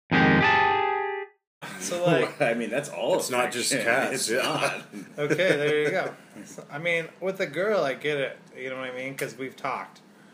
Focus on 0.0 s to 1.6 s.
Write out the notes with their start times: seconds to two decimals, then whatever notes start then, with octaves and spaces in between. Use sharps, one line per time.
0.12 F2 D#3 G#3 G4
0.41 G4 G#4 A5